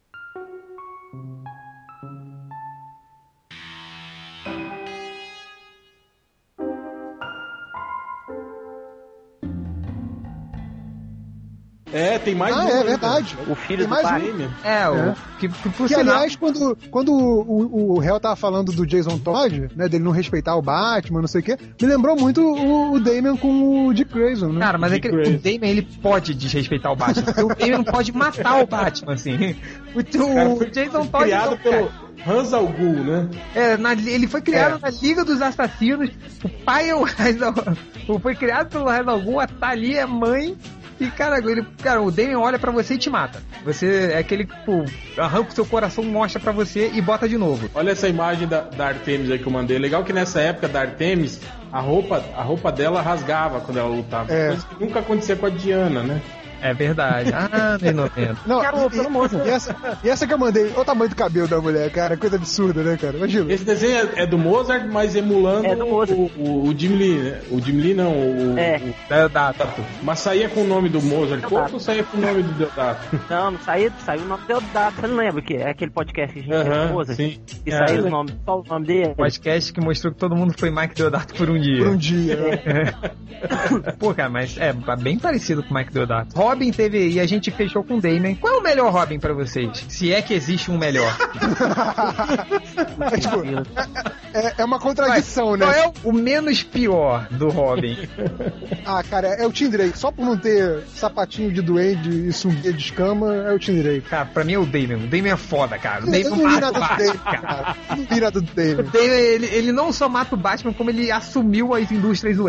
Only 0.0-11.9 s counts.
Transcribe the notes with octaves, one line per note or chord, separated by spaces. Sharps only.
F6
F#4
C#6
C3
G#5
E6
C#3
A5
E2
C2 G3 D#7
G4
G#4
C4 D#4 G4
F6 F7
B5 C6
C4 A4
F2 F3 C4 D4
E2
A1 G2 A#3 C4
G#1
G#1 A3